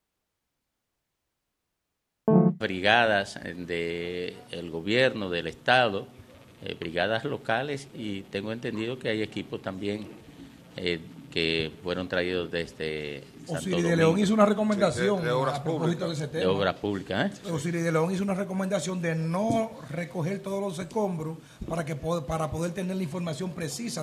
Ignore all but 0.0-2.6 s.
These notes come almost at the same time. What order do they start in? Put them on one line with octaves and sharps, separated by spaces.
A3 D#3 F#3 F3